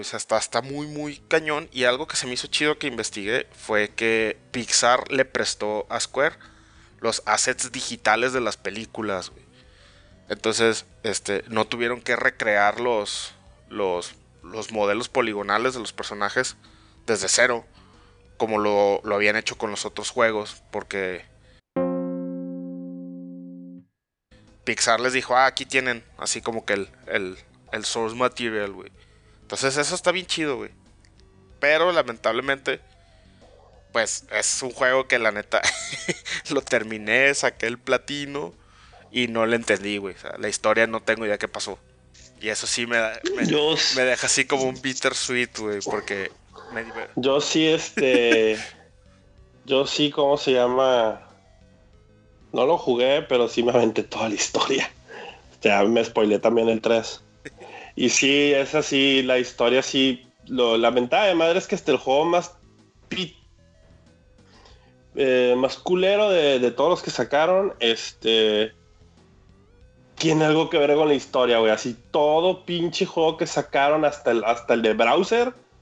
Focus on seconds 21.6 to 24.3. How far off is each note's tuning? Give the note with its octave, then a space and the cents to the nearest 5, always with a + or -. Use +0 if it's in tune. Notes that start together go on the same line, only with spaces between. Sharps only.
F3 +45 C4 +25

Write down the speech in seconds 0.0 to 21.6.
O sea, está, muy, muy cañón. Y algo que se me hizo chido que investigué fue que Pixar le prestó a Square los assets digitales de las películas, güey. Entonces, este, no tuvieron que recrear los, los, los modelos poligonales de los personajes desde cero, como lo, lo habían hecho con los otros juegos, porque